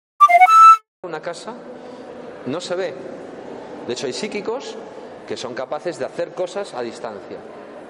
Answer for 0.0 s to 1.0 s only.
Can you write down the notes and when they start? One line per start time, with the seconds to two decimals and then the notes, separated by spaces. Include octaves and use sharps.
0.20 D6
0.29 F5
0.38 F#5
0.47 E6